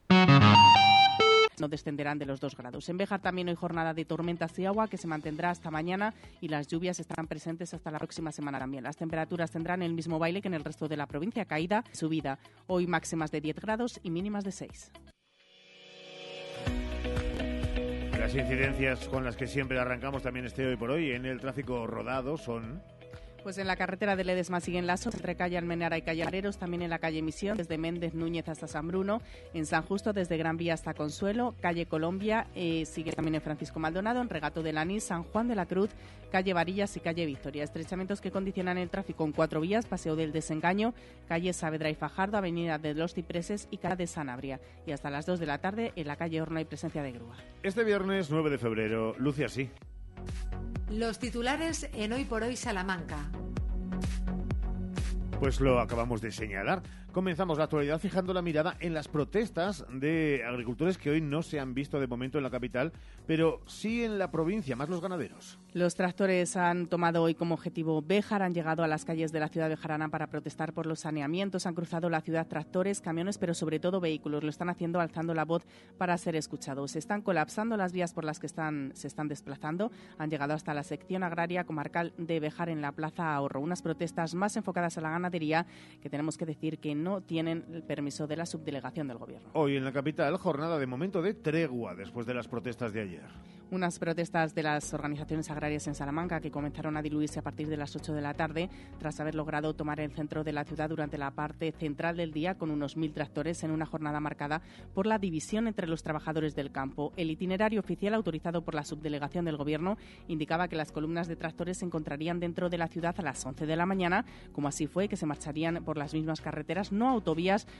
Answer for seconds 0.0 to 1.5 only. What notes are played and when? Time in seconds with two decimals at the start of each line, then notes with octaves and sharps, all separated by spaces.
0.11 F#3
0.28 C#3
0.41 G#2
0.55 A#5
0.76 G5
1.20 A4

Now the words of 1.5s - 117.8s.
No descenderán de los 2 grados. En Bejar también hay jornada de tormentas y agua que se mantendrá hasta mañana y las lluvias estarán presentes hasta la próxima semana también. Las temperaturas tendrán el mismo baile que en el resto de la provincia, caída, subida. Hoy máximas de 10 grados y mínimas de 6. Las incidencias con las que siempre arrancamos también este hoy por hoy en el tráfico rodado son pues en la carretera de Ledesma siguen las entre calle Almenara y calle Areros, también en la calle Misión, desde Méndez Núñez hasta San Bruno, en San Justo desde Gran Vía hasta Consuelo, calle Colombia, eh, sigue también en Francisco Maldonado, en Regato de Lanís, San Juan de la Cruz, calle Varillas y calle Victoria. Estrechamientos que condicionan el tráfico en cuatro vías, Paseo del Desengaño, calle Saavedra y Fajardo, Avenida de los Cipreses y calle de Sanabria. Y hasta las 2 de la tarde en la calle Horno hay presencia de grúa. Este viernes 9 de febrero, luce así. Los titulares en Hoy por Hoy Salamanca. Pues lo acabamos de señalar. Comenzamos la actualidad fijando la mirada en las protestas de agricultores que hoy no se han visto de momento en la capital, pero sí en la provincia, más los ganaderos. Los tractores han tomado hoy como objetivo Béjar, han llegado a las calles de la ciudad de Jarana para protestar por los saneamientos, han cruzado la ciudad tractores, camiones, pero sobre todo vehículos. Lo están haciendo alzando la voz para ser escuchados. Se están colapsando las vías por las que están, se están desplazando. Han llegado hasta la sección agraria comarcal de Béjar en la Plaza Ahorro. Unas protestas más enfocadas a la ganadería que tenemos que decir que no tienen el permiso de la subdelegación del Gobierno. Hoy en la capital, jornada de momento de tregua después de las protestas de ayer. Unas protestas de las organizaciones agrarias en Salamanca que comenzaron a diluirse a partir de las 8 de la tarde tras haber logrado tomar el centro de la ciudad durante la parte central del día con unos mil tractores en una jornada marcada por la división entre los trabajadores del campo. El itinerario oficial autorizado por la subdelegación del Gobierno indicaba que las columnas de tractores se encontrarían dentro de la ciudad a las 11 de la mañana, como así fue que se marcharían por las mismas carreteras, no autovías,